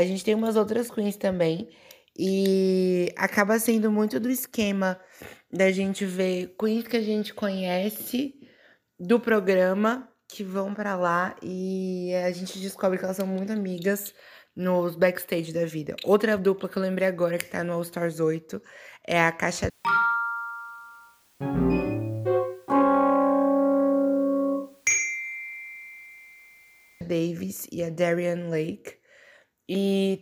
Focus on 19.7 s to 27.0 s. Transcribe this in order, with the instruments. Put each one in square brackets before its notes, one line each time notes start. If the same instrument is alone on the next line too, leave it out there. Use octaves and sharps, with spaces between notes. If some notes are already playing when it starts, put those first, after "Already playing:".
[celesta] A#5 D6 F6
[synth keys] C#3 F#3 G#5
A#1 F3 C4 G4
F#3 D4 D#7
A2
F#4 C5
[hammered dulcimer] G3 C#4 C5
[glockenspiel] C7 D7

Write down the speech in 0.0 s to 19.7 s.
gente tem umas outras queens também. E acaba sendo muito do esquema da gente ver queens que a gente conhece do programa que vão para lá e a gente descobre que elas são muito amigas nos backstage da vida. Outra dupla que eu lembrei agora que tá no All Stars 8 é a Kasha